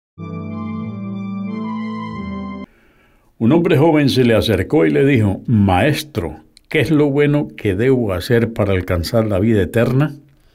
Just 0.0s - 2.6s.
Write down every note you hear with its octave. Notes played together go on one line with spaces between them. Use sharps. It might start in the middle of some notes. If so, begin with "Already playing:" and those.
G2 E3 A3 D6
C6
A2 G3 D6
D6
A2 E3 A3 C6
B5
C6
C6
C6
E2 C3 G3